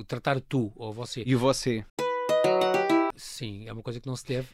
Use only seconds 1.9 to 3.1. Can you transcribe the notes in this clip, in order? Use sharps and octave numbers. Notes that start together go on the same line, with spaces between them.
B4
D#5
F#3
F#5
G4
E4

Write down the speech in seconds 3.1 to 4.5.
Sim, é uma coisa que não se deve.